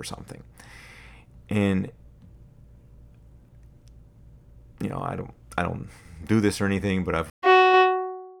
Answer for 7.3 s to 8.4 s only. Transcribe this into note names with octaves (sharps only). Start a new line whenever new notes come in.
F#4